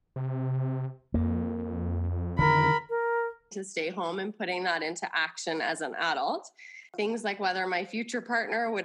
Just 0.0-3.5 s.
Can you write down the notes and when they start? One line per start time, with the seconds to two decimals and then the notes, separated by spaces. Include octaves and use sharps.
0.16 C3
1.14 F2 A#3
2.39 D3 D#3 A#4 B5
2.89 A#4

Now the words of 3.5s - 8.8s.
to stay home and putting that into action as an adult. Things like whether my future partner would